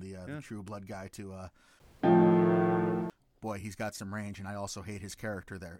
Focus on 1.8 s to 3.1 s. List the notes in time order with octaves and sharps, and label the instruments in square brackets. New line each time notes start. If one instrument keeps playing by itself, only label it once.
[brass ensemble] A2 D#3 A3 [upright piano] F3 D#4 G5